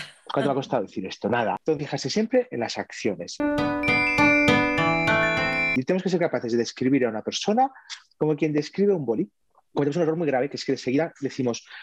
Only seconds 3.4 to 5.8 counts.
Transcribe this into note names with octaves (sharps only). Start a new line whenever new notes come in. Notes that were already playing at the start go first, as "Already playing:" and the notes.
Already playing: D4
B3
D7
B3 C7
E7
D4 D7
B3
E3 A6
A3 F#6
A6
C4 C7
D7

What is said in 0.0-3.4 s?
¿Cuánto me ha costado decir esto? Nada. Entonces, fíjate siempre en las acciones.